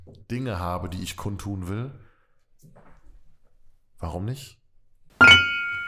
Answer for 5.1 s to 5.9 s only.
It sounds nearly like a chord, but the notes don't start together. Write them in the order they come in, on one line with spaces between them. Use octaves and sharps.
F6 D#7 C#7 F#7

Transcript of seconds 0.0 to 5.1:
Dinge habe, die ich kundtun will, warum nicht?